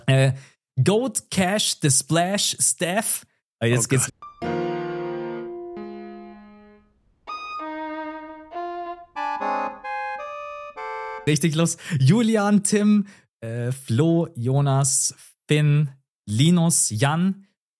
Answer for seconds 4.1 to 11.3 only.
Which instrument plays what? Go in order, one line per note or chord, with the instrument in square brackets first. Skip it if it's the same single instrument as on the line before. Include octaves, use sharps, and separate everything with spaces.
[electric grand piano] D6
[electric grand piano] D#3 F3 A#3 [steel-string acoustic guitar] F4 B4
[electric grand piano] G#3
[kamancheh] D#6
D#4
F4
[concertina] D4 G#5 A5 B5 D6
G#3 C4 D4 G#4 C#5 D#6
C5 G#5
D5 D#6
A4 C5 F#5 D6